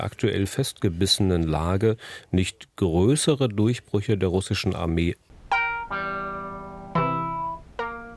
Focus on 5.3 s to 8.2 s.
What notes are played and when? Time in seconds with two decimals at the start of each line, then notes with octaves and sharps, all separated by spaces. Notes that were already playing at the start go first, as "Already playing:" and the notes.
5.52 A#4 G5
5.90 E2 G3
6.95 C3 E3 E4
7.79 A#3 A#4